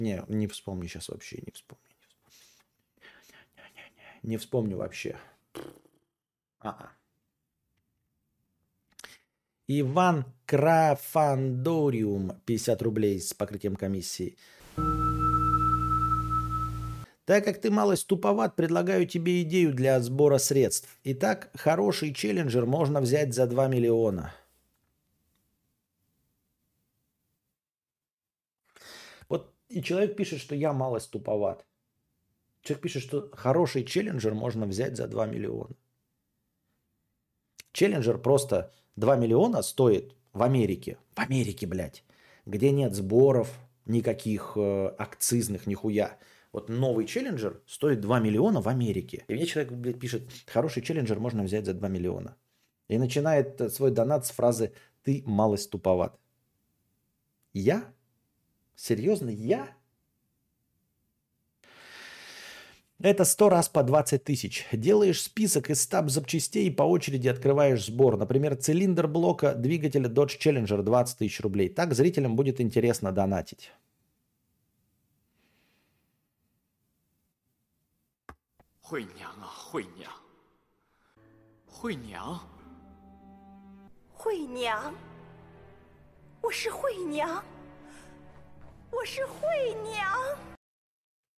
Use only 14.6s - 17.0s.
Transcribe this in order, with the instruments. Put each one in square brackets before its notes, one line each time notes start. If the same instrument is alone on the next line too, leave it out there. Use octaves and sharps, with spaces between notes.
[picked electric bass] A#1 D#3 [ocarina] E6